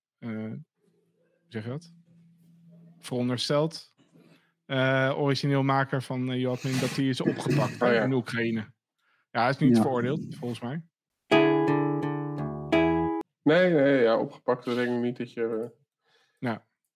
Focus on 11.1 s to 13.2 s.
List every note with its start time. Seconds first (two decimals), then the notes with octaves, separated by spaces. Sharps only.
11.32 D3 E4 G#4
11.68 D3
12.03 D3
12.38 D2
12.72 E2 E4 G#4